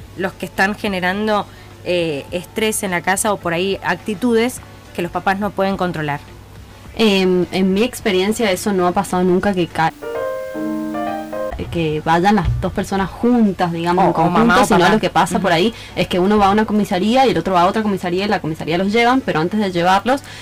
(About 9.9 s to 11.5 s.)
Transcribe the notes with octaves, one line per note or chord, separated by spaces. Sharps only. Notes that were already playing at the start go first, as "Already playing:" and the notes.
Already playing: D4
A#4 D5
C5 D#5
D#3 A3 D#4
D5 F5
D#5 G5
C5 D#5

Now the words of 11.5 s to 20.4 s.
que vayan las dos personas juntas, digamos, O- en o conjunto, mamá o sino lo que pasa por ahí es que uno va a una comisaría y el otro va a otra comisaría y la comisaría los llevan, pero antes de llevarlos